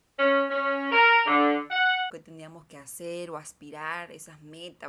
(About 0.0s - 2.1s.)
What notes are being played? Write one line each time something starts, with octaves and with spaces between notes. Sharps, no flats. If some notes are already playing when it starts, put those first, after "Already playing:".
C#4
C#4
A#4
D3
F#5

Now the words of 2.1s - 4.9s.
que tendríamos que hacer o aspirar, esas metas